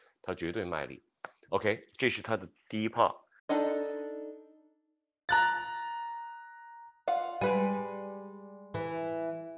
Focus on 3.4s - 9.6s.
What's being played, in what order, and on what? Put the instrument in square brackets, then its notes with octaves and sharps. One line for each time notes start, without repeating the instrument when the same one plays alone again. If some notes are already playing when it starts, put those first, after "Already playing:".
[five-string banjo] D4 D#4 A4 D#5
[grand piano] A#5 F#6 A6
[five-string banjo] F4 F5 F#5
[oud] G3 [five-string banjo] G#3 B4 G#5
[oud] E3